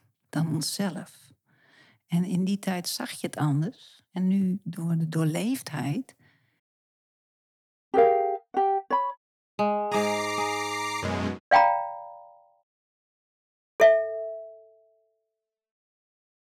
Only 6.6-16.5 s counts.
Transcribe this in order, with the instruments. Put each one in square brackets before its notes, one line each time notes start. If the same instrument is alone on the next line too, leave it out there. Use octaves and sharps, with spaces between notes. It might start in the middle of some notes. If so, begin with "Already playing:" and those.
[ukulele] G4 G#4 A#4 F5
G4 F#5
C#5 B5
[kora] G#3
[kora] G#2 G#4 [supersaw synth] A#5 D6 C7
[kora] G#4
[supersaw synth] F#2 B2 G#3
[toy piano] D5 F5 G5 A#5 B5
A4 E5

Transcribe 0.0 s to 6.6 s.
dan onszelf. En in die tijd zag je het anders. En nu door de doorleefdheid